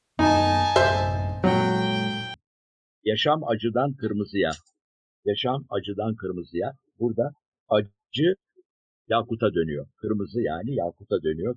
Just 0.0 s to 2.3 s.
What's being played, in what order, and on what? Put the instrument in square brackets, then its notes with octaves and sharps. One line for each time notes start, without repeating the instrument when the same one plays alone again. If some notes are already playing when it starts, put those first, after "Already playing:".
[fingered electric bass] F#2 B3 [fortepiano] D#4 [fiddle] G#5 A5
[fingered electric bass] A1 F#2 [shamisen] C5 E5
[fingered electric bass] A#2 G#3 [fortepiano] F#3 [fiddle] G5